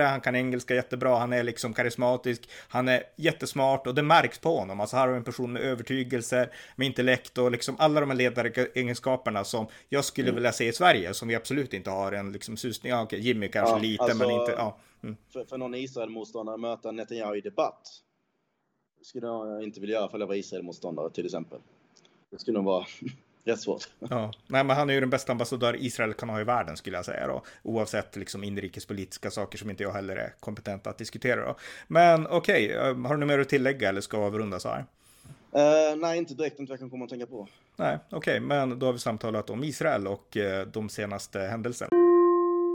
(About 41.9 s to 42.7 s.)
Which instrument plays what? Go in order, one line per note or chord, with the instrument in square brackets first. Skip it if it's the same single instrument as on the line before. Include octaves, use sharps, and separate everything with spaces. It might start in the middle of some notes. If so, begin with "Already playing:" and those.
[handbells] F4